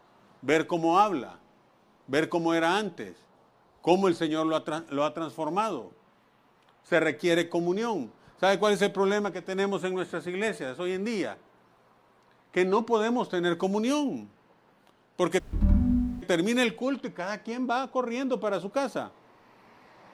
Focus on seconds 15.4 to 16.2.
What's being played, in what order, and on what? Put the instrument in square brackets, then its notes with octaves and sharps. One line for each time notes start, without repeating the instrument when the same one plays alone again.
[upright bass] C#4
G3
B3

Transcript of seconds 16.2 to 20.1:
termina el culto y cada quien va corriendo para su casa.